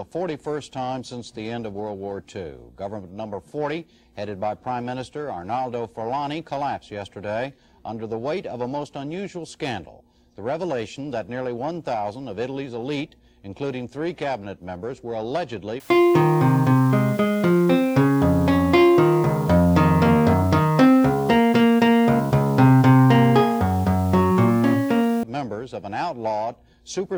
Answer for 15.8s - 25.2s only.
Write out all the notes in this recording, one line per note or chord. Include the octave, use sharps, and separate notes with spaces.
F4
D#3
C3
C3
G#3
G#3
F3
C4
C#3
F2
C#4
F4
D#3
C#2
F2
D#3
A#3
F#2
D#3
C4
C#2
A#3
A#3
A#3
C#2
C#2
C3
C3
A#3
G#4
F#2
F#2
F#3
A#2
C#4
A#3